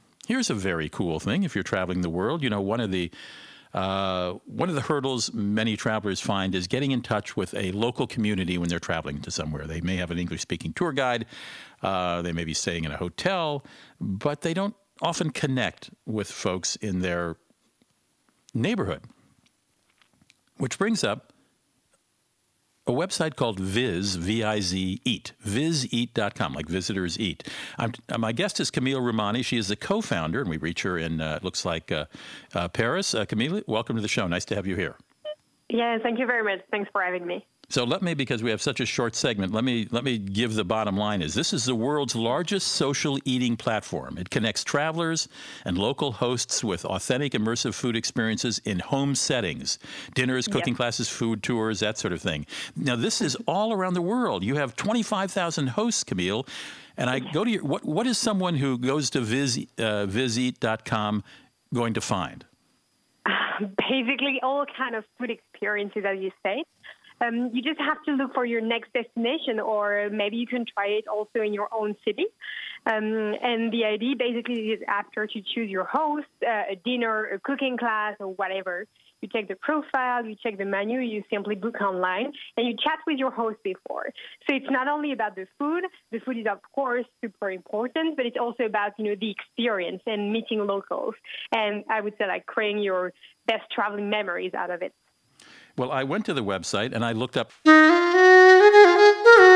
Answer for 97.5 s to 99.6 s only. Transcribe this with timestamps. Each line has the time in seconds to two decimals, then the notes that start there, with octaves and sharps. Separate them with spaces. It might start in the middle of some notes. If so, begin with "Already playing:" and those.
97.65 D#4
97.90 F4
98.14 F#4
98.60 G#4
98.72 G#4
98.85 F4
98.96 G#4
99.25 A#4
99.39 F#4